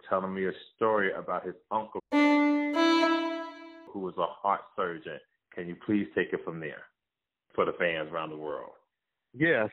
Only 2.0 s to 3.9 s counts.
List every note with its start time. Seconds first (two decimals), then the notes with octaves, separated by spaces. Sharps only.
2.13 D4
2.75 E4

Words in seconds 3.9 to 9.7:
who was a heart surgeon. Can you please take it from there for the fans around the world? Yeah,